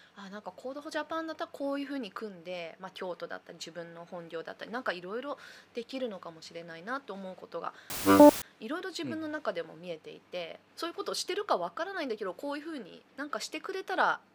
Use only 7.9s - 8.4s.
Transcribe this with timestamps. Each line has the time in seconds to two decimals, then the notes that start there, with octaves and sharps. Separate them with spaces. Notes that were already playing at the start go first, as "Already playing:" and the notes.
8.06 G2
8.20 D4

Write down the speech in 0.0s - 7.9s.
うん、あなんかコードフォジャパンだったらこういうふうに組んで、まあ、京都だったり自分の本業だったりなんかいろいろできるのかもしれないなと思うことが